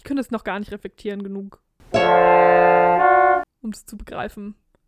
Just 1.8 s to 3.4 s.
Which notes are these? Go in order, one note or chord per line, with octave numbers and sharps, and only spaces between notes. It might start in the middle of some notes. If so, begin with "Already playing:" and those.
D3 F3 C#5 E5
D4 F4 F#4